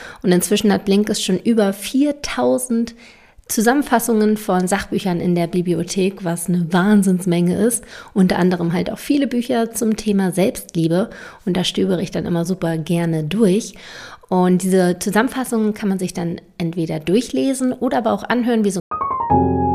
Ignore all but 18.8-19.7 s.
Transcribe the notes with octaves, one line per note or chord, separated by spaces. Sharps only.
D#6
C#6
C6
A#5
F2 C3 F#3 G#5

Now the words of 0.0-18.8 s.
Und inzwischen hat Blinkist schon über 4000 Zusammenfassungen von Sachbüchern in der Bibliothek, was eine Wahnsinnsmenge ist. Unter anderem halt auch viele Bücher zum Thema Selbstliebe. Und da stöbere ich dann immer super gerne durch. Und diese Zusammenfassungen kann man sich dann entweder durchlesen oder aber auch anhören wie so